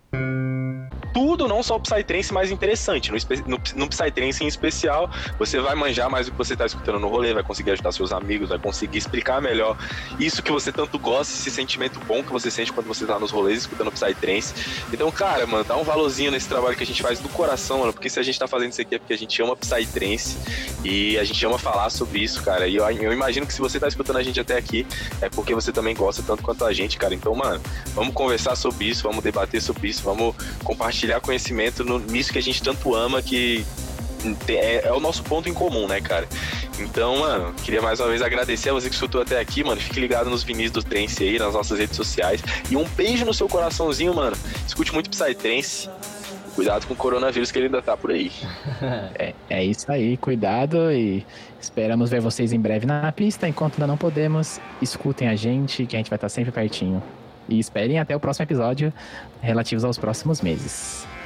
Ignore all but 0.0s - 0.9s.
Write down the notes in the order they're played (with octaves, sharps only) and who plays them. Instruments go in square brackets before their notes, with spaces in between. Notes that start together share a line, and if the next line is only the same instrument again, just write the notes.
[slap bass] C3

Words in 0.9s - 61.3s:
tudo, não só o Psytrance, mais interessante. No, no, no Psytrance em especial, você vai manjar mais o que você está escutando no rolê, vai conseguir ajudar seus amigos, vai conseguir explicar melhor isso que você tanto gosta, esse sentimento bom que você sente quando você tá nos rolês escutando Psytrance. Então, cara, mano, dá um valorzinho nesse trabalho que a gente faz do coração, mano, porque se a gente tá fazendo isso aqui é porque a gente ama Psytrance e a gente ama falar sobre isso, cara. E eu, eu imagino que se você tá escutando a gente até aqui, é porque você também gosta tanto quanto a gente, cara. Então, mano, vamos conversar sobre isso, vamos debater sobre isso, vamos compartilhar compartilhar conhecimento no, nisso que a gente tanto ama, que é, é, o nosso ponto em comum, né, cara? Então, mano, queria mais uma vez agradecer a você que escutou até aqui, mano. Fique ligado nos vinis do Trance aí, nas nossas redes sociais. E um beijo no seu coraçãozinho, mano. Escute muito Psytrance. Cuidado com o coronavírus que ele ainda tá por aí. é, é isso aí, cuidado e esperamos ver vocês em breve na pista. Enquanto ainda não podemos, escutem a gente, que a gente vai estar sempre pertinho. E esperem até o próximo episódio relativos aos próximos meses.